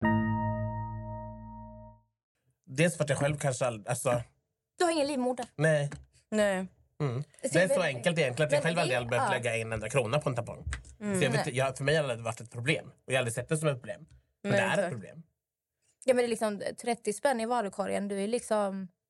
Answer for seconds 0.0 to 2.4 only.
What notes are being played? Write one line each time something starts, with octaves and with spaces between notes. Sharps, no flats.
G#1 A2 D#5 A#5